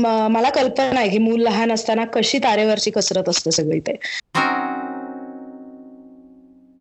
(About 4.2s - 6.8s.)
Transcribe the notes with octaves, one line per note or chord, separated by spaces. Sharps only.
F#3 C4 C#4 D#4 F#4 A#4